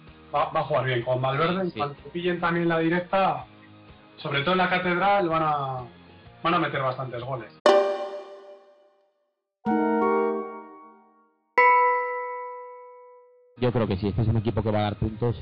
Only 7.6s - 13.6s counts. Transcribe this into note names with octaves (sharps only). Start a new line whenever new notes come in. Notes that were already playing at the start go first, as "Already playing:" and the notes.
G4 D5
A3 D#4 A#4 F#5
G4 C#6
B4 B5 B6 C#7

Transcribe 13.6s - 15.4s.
Yo creo que sí, este es un equipo que va a dar puntos.